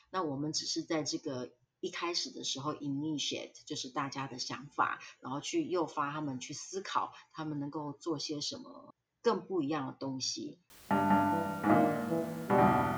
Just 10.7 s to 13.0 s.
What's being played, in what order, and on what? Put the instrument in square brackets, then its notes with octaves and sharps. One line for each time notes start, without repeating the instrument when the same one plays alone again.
[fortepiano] G2 [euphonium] G3
[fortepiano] G2
[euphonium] E3
[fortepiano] G#2
[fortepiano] A#2 [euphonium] D#3
[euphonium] E3
[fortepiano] B2 [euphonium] G3
[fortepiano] E2
G2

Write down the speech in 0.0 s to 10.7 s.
那我们只是在这个。一开始的时候，initiate 就是大家的想法，然后去诱发他们去思考，他们能够做些什么更不一样的东西。